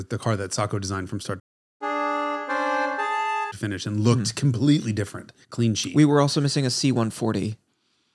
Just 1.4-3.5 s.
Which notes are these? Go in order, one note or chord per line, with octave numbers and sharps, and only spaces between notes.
D4 G#4
C#4 D4 C5 D5
G#4 A5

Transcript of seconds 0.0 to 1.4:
the car that Sacco designed from start